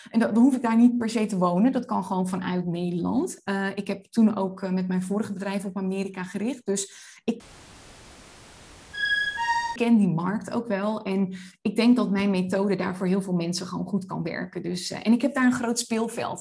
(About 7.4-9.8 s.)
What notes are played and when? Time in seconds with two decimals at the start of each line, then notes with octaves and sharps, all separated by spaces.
8.92 G#6
9.35 A#5